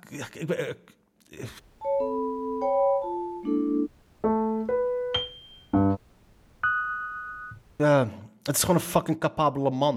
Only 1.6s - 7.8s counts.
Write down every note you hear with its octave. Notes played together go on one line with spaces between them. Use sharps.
C#5 A5
C4 A4 B5
C5 C#5 G5 B5
F4 A5
G#3 A#3 D4 E4 A4
A3
B4
G7
G2
D#6 F#6